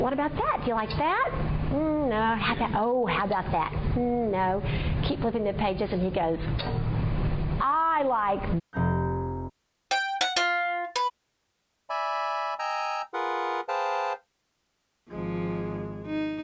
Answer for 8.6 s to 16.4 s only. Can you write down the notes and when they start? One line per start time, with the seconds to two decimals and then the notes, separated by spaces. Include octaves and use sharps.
8.73 F1 C4 A#5 G6
9.91 G5
10.21 F#5
10.36 F4
10.96 B4
11.90 D5 E5 G#5 B5
12.59 D#5 G5 G#5 A#5 E6
13.14 F4 G#4 A#4 B4 F#5
13.68 G#4 B4 C5 F5 G5 A5
15.11 G#1 F3 G#3
16.06 D#4